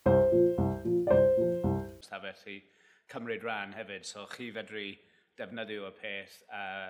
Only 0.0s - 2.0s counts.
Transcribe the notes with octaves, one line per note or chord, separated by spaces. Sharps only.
C2 C5
A#2 F3
C2
A#2 F3
D5
C2 C5
A#2 F3
C2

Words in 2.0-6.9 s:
ystafell i cymryd rhan hefyd, so chi fedru defnyddio y peth a